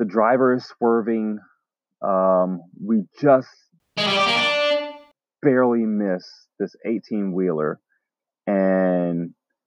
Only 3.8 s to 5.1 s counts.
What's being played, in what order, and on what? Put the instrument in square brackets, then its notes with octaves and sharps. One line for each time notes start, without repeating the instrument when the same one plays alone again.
[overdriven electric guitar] G#3
G3
G4
A#3
D4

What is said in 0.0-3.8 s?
driver is swerving. Um, we just